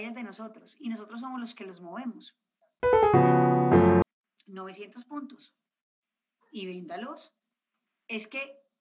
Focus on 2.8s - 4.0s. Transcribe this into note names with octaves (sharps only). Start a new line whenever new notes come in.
B4
A4
G#4
C#3 F3 B3 F#4
F#2 F3 A3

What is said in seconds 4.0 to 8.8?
900 puntos. Y véndalos. Es que,